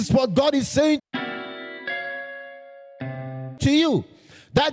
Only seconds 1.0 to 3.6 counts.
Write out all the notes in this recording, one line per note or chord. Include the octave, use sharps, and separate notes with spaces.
C4 E4 F#4 A#4 D5 F#5
C#5 F5
C3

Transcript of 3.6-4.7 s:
to you. That